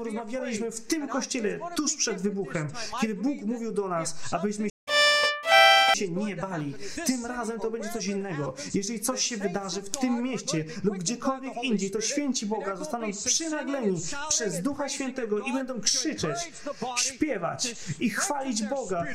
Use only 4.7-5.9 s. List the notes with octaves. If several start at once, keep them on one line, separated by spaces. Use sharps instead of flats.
D5
E5 G5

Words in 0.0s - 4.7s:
rozmawialiśmy w tym kościele tuż przed wybuchem, kiedy Bóg mówił do nas, abyśmy